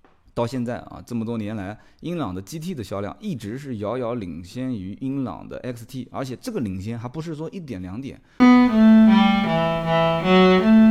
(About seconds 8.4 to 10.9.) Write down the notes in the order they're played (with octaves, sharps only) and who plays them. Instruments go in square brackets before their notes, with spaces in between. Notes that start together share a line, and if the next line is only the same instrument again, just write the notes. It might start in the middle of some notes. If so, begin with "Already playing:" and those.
Already playing: [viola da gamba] B3
A3
G3
E3
E3
F#3
A3